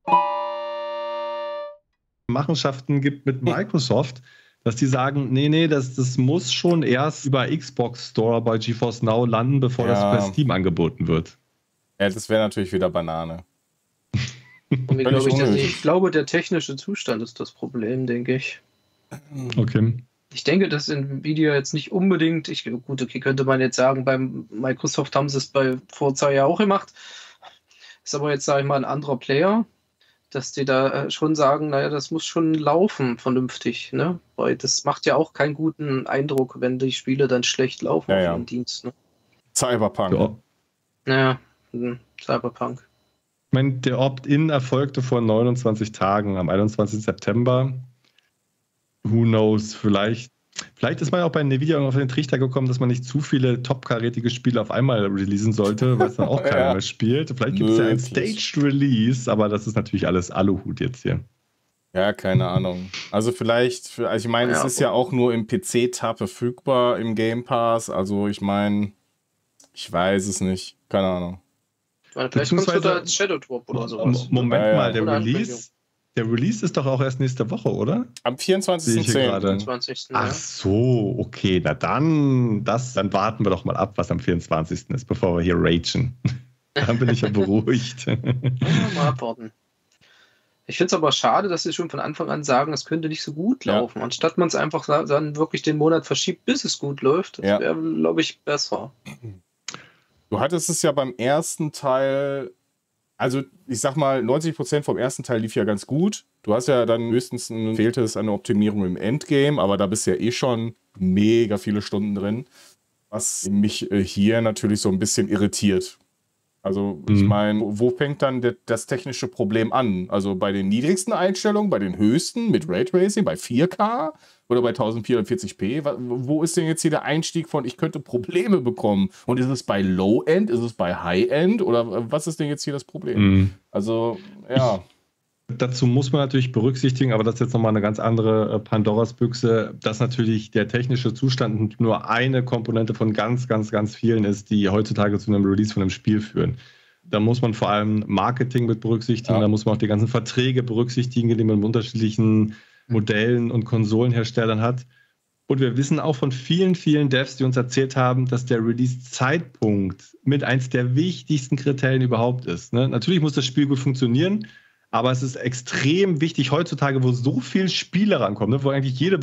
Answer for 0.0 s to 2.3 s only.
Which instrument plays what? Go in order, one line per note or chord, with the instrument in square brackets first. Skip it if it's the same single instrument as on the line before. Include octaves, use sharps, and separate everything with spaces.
[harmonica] D5 A#5 [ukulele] G#5 B5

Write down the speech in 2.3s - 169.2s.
Machenschaften gibt mit Microsoft, dass die sagen, nee, nee, das, das muss schon erst über Xbox Store bei GeForce Now landen, bevor ja. das bei Steam angeboten wird. Ja, das wäre natürlich wieder Banane. glaube ich, der, ich glaube, der technische Zustand ist das Problem, denke ich. Okay. Ich denke, dass Nvidia jetzt nicht unbedingt, ich, gut, okay, könnte man jetzt sagen, beim Microsoft haben sie es bei Forza ja auch gemacht, ist aber jetzt, sage ich mal, ein anderer Player, dass die da äh, schon sagen, naja, das muss schon laufen vernünftig, ne? Weil das macht ja auch keinen guten Eindruck, wenn die Spiele dann schlecht laufen ja, auf dem Dienst. Ne? Cyberpunk. Ja, ja hm, Cyberpunk. Ich meine, der Opt-in erfolgte vor 29 Tagen, am 21. September. Who knows, vielleicht Vielleicht ist man auch bei Nvidia auf den Trichter gekommen, dass man nicht zu viele topkarätige Spiele auf einmal releasen sollte, weil es dann auch keiner ja. mehr spielt. Vielleicht gibt es ja ein Staged Release, aber das ist natürlich alles Aluhut jetzt hier. Ja, keine Ahnung. Also vielleicht, also ich meine, ja, es ist ja auch nur im PC-Tab verfügbar im Game Pass. Also ich meine, ich weiß es nicht. Keine Ahnung. Vielleicht kommst du da als Shadow Drop oder sowas. Moment ja, mal, der Release, der Release ist doch auch erst nächste Woche, oder? Am 24.10. Ach so, okay, na dann, das, dann warten wir doch mal ab, was am 24. ist, bevor wir hier ragen. dann bin ich ja beruhigt. mal abwarten. Ich finde es aber schade, dass sie schon von Anfang an sagen, es könnte nicht so gut laufen, ja. anstatt man es einfach dann wirklich den Monat verschiebt, bis es gut läuft. Das ja. wäre, glaube ich, besser. Du hattest es ja beim ersten Teil also ich sag mal, 90% vom ersten Teil lief ja ganz gut. Du hast ja dann höchstens ein, fehlte es eine Optimierung im Endgame, aber da bist ja eh schon mega viele Stunden drin. Was mich äh, hier natürlich so ein bisschen irritiert. Also mhm. ich meine, wo fängt dann das technische Problem an? Also bei den niedrigsten Einstellungen, bei den höchsten mit Raytracing, bei 4K oder bei 1440p? Wo ist denn jetzt hier der Einstieg von, ich könnte Probleme bekommen? Und ist es bei Low-End, ist es bei High-End oder was ist denn jetzt hier das Problem? Mhm. Also ja. Dazu muss man natürlich berücksichtigen, aber das ist jetzt nochmal eine ganz andere äh, Pandoras-Büchse, dass natürlich der technische Zustand nur eine Komponente von ganz, ganz, ganz vielen ist, die heutzutage zu einem Release von einem Spiel führen. Da muss man vor allem Marketing mit berücksichtigen, ja. da muss man auch die ganzen Verträge berücksichtigen, die man mit unterschiedlichen Modellen und Konsolenherstellern hat. Und wir wissen auch von vielen, vielen Devs, die uns erzählt haben, dass der Release-Zeitpunkt mit eins der wichtigsten Kriterien überhaupt ist. Ne? Natürlich muss das Spiel gut funktionieren, aber es ist extrem wichtig heutzutage, wo so viele Spiele rankommen, ne, wo eigentlich jede